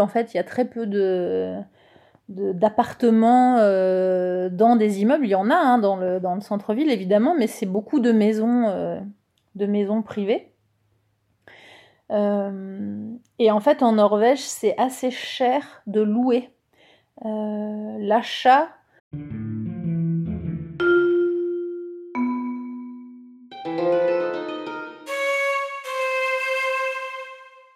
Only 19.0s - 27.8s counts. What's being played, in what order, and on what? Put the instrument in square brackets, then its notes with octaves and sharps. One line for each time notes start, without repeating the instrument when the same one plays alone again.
[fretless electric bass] D3
A2
F3
E3
D1 E2 F3 G#3
D3 E3
[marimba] F4
B3
[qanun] G5
E3
F3
B4
A4
D#4
D#4
D#5
A#4
[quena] C#5
C5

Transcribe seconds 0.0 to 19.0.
En fait, il y a très peu de d'appartements dans des immeubles. Il y en a hein, dans le dans le centre-ville évidemment, mais c'est beaucoup de maisons de maisons privées. Et en fait, en Norvège, c'est assez cher de louer. Euh, l'achat,